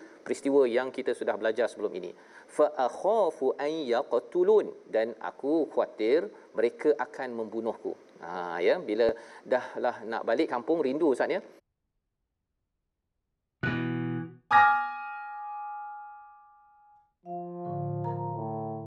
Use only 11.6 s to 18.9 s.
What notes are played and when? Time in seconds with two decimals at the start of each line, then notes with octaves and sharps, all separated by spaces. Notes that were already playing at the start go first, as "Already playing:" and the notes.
13.63 B2 E3 F#6
14.51 G#5 D6 D#6 F6 G#6 A#6
17.25 F3 F5
17.65 A2 D3
18.04 A#4 A#5
18.36 A2